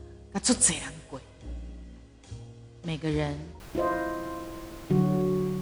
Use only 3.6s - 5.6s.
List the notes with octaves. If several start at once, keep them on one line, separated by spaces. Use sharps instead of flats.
E4 F4 C5 D#5
D3 F#3 F#4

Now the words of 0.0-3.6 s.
那做这样过。每个人